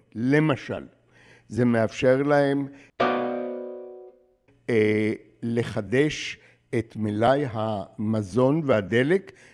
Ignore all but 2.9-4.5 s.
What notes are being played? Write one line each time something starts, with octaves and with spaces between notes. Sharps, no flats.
B3 F#4 C5 D5 D#5 F5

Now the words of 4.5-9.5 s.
אה, לחדש את מלאי המזון והדלק